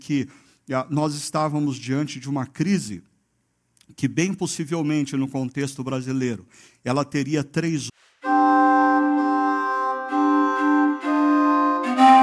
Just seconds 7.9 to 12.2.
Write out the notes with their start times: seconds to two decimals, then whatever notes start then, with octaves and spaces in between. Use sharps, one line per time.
8.24 C4 D4 G4 C5
9.17 C4 G4 C5
10.09 C4 D4 G4 C5
10.57 D4
11.02 D4 F4 C5 D#5
11.85 B3
11.96 C4 F4 C5 D#5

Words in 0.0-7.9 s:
que ah, nós estávamos diante de uma crise que bem possivelmente no contexto brasileiro, ela teria três